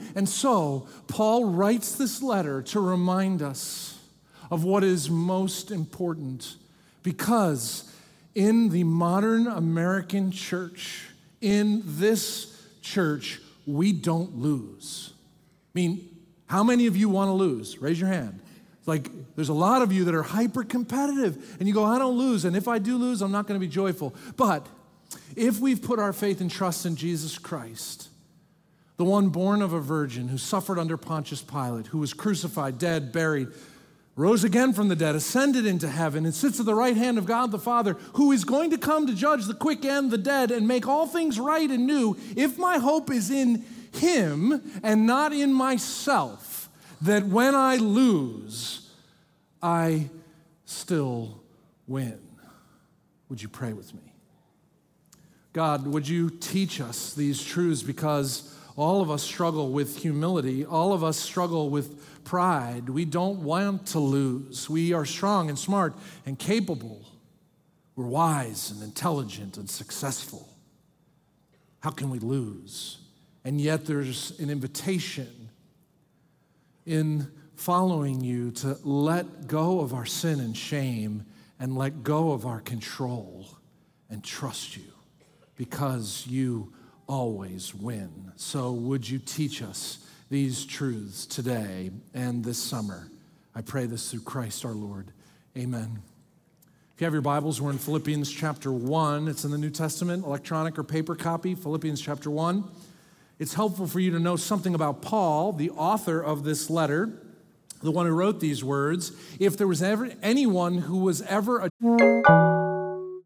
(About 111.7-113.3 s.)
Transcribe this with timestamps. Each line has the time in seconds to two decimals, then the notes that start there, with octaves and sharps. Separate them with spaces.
111.81 A#3
111.99 G#4 C#5 C7
112.24 E3 D5 G#5 B5 D6 F#6
112.38 F#4